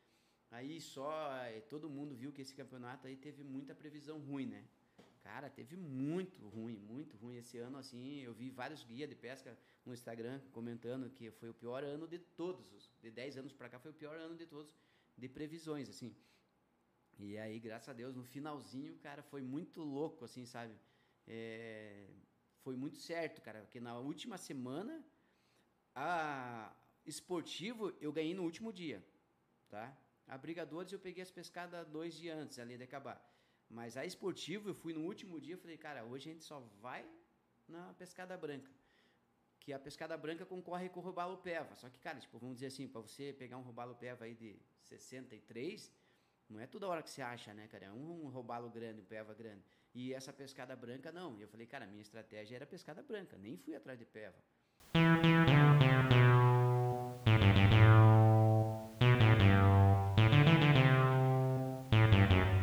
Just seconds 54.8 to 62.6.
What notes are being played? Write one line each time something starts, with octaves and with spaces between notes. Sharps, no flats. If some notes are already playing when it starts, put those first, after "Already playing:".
E3
E3
C3
D3
C3
B2
A2
G2
G2
A2
B2
A2
G2
A2
D3
E3
D3
C3
A2
G2
F#2